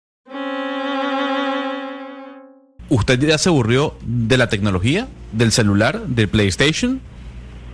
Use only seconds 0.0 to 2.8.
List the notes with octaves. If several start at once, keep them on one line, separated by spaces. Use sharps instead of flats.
C4 C#4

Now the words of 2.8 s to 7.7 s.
¿Usted ya se aburrió de la tecnología, del celular, del PlayStation?